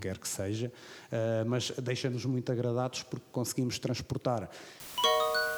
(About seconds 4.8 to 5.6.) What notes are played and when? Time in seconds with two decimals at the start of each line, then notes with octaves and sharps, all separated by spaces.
4.98 B5
5.04 A#4 D#5 F#5 C#6
5.20 D#6
5.35 F#6